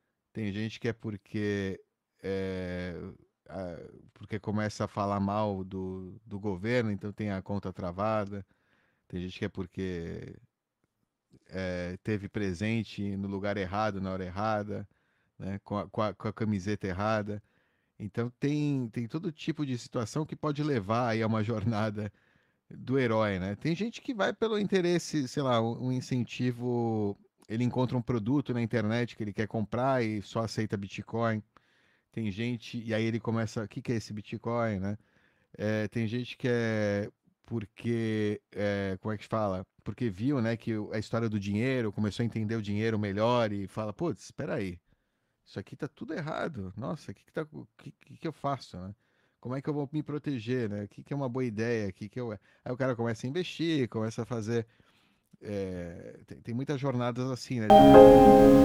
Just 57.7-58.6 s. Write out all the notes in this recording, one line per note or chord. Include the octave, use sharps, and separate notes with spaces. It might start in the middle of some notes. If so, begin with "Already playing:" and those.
Already playing: G#3 D#5 G5
C#3
C#3 G#4 C5
C4
G#3
C#3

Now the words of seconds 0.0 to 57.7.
tem gente que é porque é, porque começa a falar mal do, do governo, então tem a conta travada. Tem gente que é porque é, teve presente no lugar errado, na hora errada né? com, a, com, a, com a camiseta errada. Então tem, tem todo tipo de situação que pode levar aí a uma jornada do herói, né? Tem gente que vai pelo interesse, sei lá, um incentivo, ele encontra um produto na internet que ele quer comprar e só aceita Bitcoin. Tem gente, e aí ele começa, o que, que é esse Bitcoin, né? É, tem gente que é porque, é, como é que fala? Porque viu, né, que a história do dinheiro, começou a entender o dinheiro melhor e fala, putz, espera aí, isso aqui tá tudo errado. Nossa, que, que, tá, que, que, que eu faço, né? Como é que eu vou me proteger, né? O que, que é uma boa ideia? Que que eu... Aí o cara começa a investir, começa a fazer. É... Tem, tem, muitas jornadas assim, né?